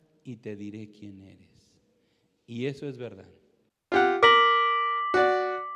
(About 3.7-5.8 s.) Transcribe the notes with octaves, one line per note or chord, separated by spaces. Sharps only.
F4 G4 F#5
A#4 D6 B6 F#7
F#4 D5